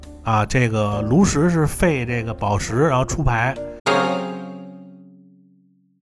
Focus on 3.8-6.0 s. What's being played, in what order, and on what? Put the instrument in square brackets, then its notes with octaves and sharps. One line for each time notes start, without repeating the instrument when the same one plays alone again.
[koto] C#3 F#3 C4 G#4 C#5 F5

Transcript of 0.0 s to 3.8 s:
啊，这个炉石是废这个宝石然后出牌，